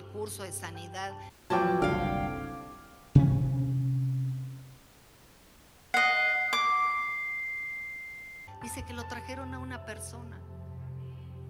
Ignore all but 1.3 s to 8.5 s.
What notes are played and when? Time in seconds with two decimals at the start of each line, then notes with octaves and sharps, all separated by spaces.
1.50 E2 F3 F#3 G5 A5 D6 G#6
1.82 F#1 C2 D3 F5 G5 F6
3.15 C3 C#4
5.94 D#5 F#5 C7
6.53 D6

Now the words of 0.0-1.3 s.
curso de sanidad.